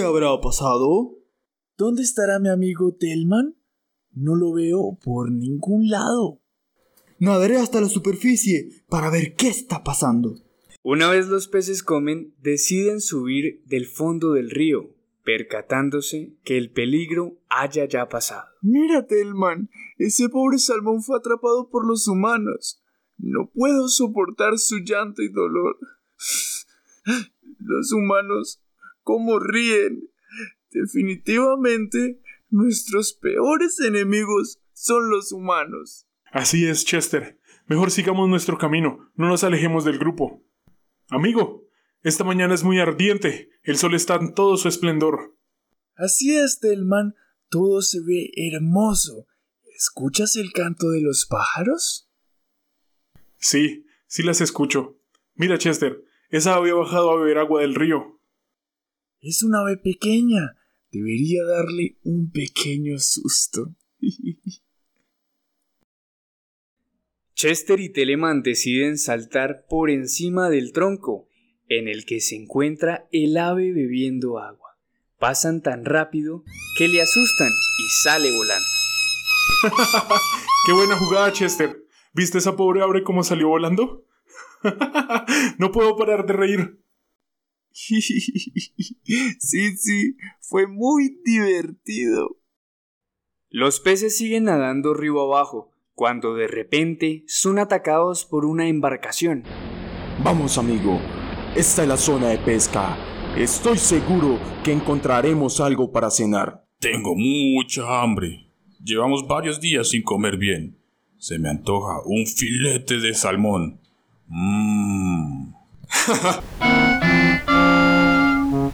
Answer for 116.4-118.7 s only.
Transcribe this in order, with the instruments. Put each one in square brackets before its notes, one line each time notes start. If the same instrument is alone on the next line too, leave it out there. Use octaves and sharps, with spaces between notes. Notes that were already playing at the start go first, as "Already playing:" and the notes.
[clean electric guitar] D#3 E4 [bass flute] A#3 [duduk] C4 [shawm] F#5
[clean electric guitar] F2 E3 E5 [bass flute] F3 [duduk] C4 [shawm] D4
[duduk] F3 [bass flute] C#4 [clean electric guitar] D5 [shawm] F5
[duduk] C#3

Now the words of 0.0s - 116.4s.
habrá pasado? ¿Dónde estará mi amigo Telman? No lo veo por ningún lado. Nadaré hasta la superficie para ver qué está pasando. Una vez los peces comen, deciden subir del fondo del río, percatándose que el peligro haya ya pasado. Mira, Telman, ese pobre salmón fue atrapado por los humanos. No puedo soportar su llanto y dolor. Los humanos cómo ríen. Definitivamente, nuestros peores enemigos son los humanos. Así es, Chester. Mejor sigamos nuestro camino, no nos alejemos del grupo. Amigo, esta mañana es muy ardiente, el sol está en todo su esplendor. Así es, Telman, todo se ve hermoso. ¿Escuchas el canto de los pájaros? Sí, sí las escucho. Mira, Chester, esa había bajado a beber agua del río. Es una ave pequeña. Debería darle un pequeño susto. Chester y Telemann deciden saltar por encima del tronco en el que se encuentra el ave bebiendo agua. Pasan tan rápido que le asustan y sale volando. ¡Qué buena jugada, Chester! ¿Viste esa pobre ave cómo salió volando? no puedo parar de reír. sí, sí, fue muy divertido. Los peces siguen nadando río abajo, cuando de repente son atacados por una embarcación. Vamos, amigo, esta es la zona de pesca. Estoy seguro que encontraremos algo para cenar. Tengo mucha hambre. Llevamos varios días sin comer bien. Se me antoja un filete de salmón. Mmm.